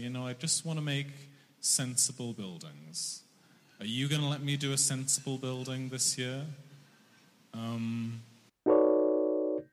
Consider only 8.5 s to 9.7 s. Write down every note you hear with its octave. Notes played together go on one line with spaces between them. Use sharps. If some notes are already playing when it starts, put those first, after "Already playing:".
D#4 F#4 A4 B4 C#5 D5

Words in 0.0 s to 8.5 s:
"You know, I just want to make sensible buildings. Are you going to let me do a sensible building this year?" Um,